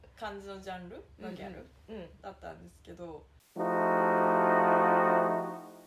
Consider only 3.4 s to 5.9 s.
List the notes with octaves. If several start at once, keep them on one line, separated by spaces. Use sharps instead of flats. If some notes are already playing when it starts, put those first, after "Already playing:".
F3 A3 D#4 E4 F#4 G4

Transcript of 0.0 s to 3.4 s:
感じのジャンルのギャル、うんだったんですけど